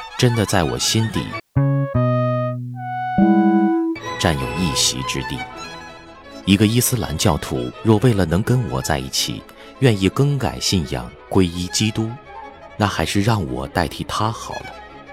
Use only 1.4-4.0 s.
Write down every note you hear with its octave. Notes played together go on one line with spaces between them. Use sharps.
C#3 C#5
B2 D#5
F#5
G3 G#3 E4